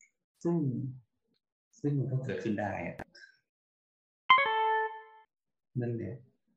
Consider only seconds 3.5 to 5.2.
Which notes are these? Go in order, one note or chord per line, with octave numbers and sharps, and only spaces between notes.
C6
C#5
A4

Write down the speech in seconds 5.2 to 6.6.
นั่นแหละ